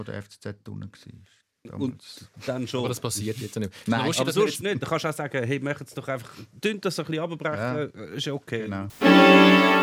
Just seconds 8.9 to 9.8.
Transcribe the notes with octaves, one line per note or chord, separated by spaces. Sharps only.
F#3 C#4 D4 E4 G4 A4